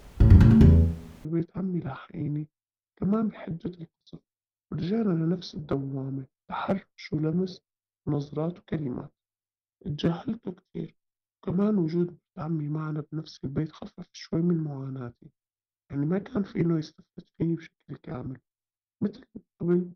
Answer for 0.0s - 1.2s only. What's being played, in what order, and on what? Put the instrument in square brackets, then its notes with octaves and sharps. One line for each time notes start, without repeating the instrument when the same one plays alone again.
[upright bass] A2
F#2
A2
A3
E2